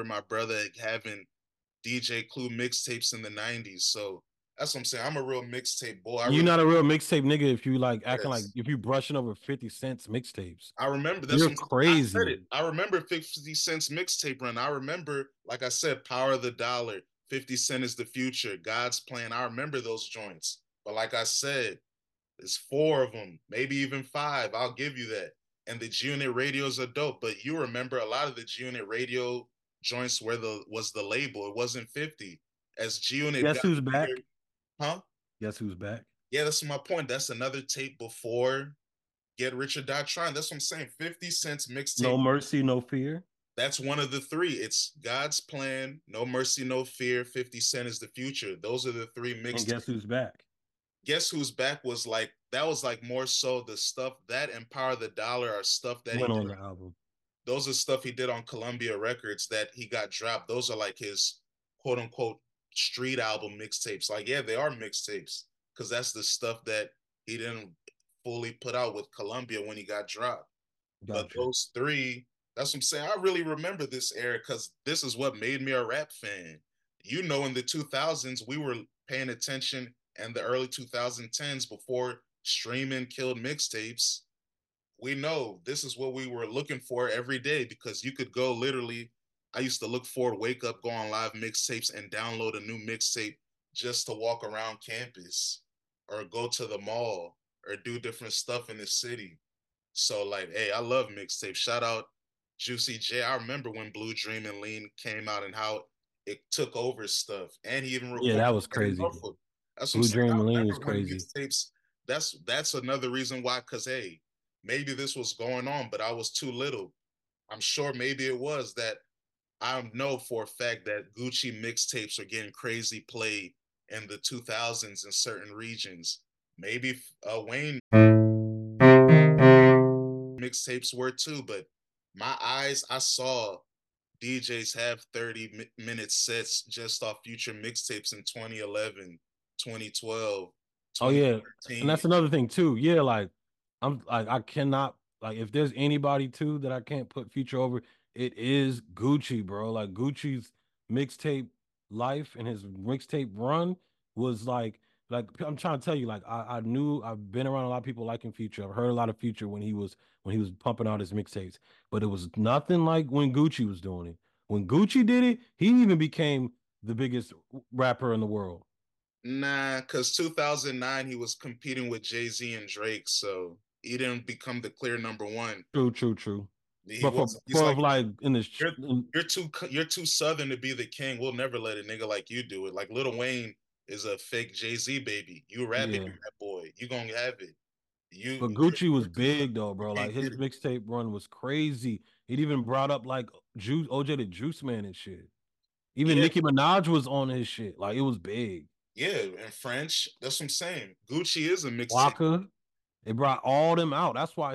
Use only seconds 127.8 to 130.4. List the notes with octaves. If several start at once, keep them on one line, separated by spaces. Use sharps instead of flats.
A2
C3
D#3
C3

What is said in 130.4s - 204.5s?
mixtapes were too, but my eyes, I saw DJs have 30 minute sets just off future mixtapes in 2011, 2012. Oh yeah, and that's another thing too. Yeah, like I'm like I cannot like if there's anybody too that I can't put future over, it is Gucci, bro. Like Gucci's mixtape life and his mixtape run was like like I'm trying to tell you, like I, I knew I've been around a lot of people liking Future. I've heard a lot of Future when he was when he was pumping out his mixtapes, but it was nothing like when Gucci was doing it. When Gucci did it, he even became the biggest rapper in the world. Nah, because 2009 he was competing with Jay Z and Drake, so he didn't become the clear number one. True, true, true. He but for, for like, like, in this, you're, you're too you're too southern to be the king. We'll never let a nigga like you do it. Like Little Wayne is a fake Jay Z baby. You rapping yeah. that boy. You gonna have it. You. But Gucci was big though, bro. Like his mixtape run was crazy. It even brought up like Juice, OJ the Juice Man and shit. Even yeah. Nicki Minaj was on his shit. Like it was big. Yeah, in French. That's what I'm saying. Gucci is a mixtape. Waka. It brought all them out. That's why